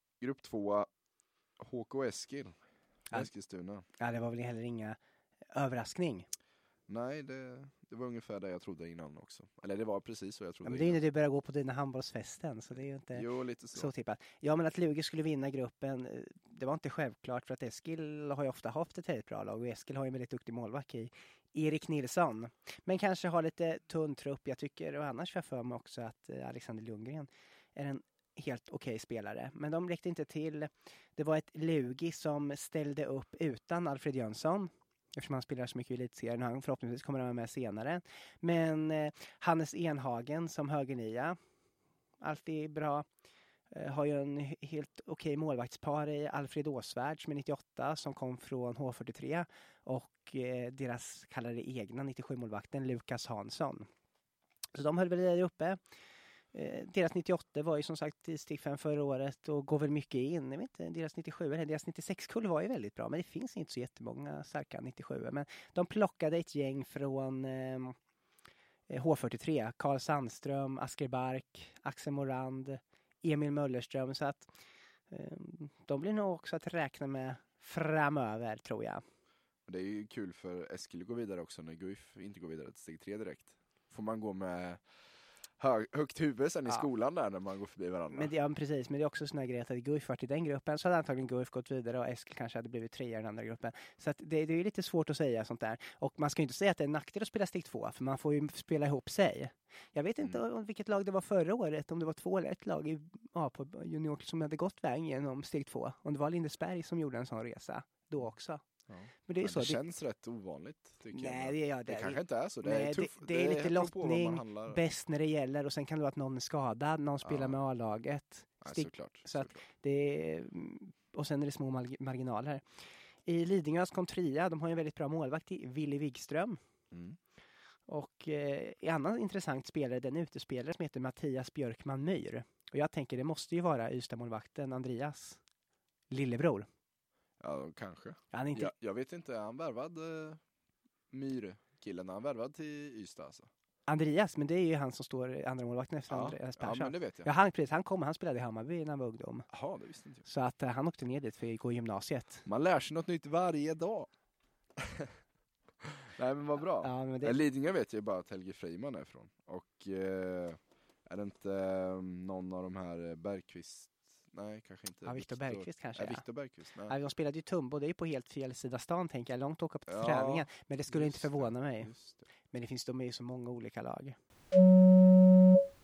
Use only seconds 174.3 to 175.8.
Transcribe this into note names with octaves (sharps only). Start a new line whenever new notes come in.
F#3